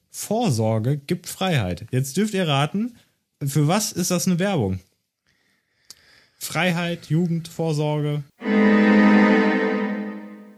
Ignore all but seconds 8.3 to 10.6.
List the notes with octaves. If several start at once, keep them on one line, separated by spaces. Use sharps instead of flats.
G3 G#3 B3 C4 D#4 A4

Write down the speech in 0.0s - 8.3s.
Vorsorge gibt Freiheit. Jetzt dürft ihr raten, für was ist das eine Werbung? Freiheit, Jugend, Vorsorge,